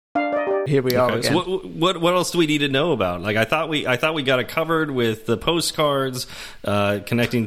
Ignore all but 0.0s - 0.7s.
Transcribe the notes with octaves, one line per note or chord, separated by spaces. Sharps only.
D4 F5
D5
D#5
G4 D5